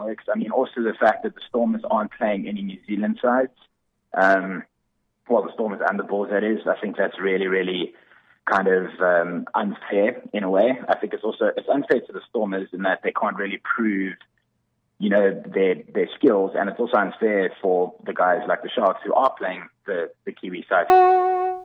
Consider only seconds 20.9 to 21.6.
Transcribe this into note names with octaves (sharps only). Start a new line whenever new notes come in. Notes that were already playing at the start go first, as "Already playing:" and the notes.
Already playing: F#4